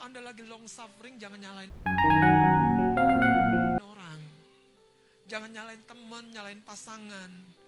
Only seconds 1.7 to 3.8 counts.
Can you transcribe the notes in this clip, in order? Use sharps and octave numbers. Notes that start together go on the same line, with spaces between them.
F#2 G#5
A#5
D#3
G#5
F#3 F#5
F#2
A#2
F#3
C4 F5
F5
A#2
F#5
A#2
F3